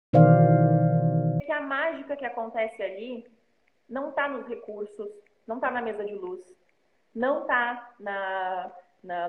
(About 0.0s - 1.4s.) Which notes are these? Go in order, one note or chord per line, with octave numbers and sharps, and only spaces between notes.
B2 D#3 E3 C5 D5 F5